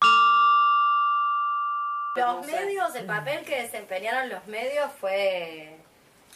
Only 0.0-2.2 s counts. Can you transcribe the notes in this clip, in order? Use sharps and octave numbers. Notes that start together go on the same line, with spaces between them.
D6 F6 F7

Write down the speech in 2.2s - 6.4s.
Los no sé. medios, el papel que desempeñaron los medios fue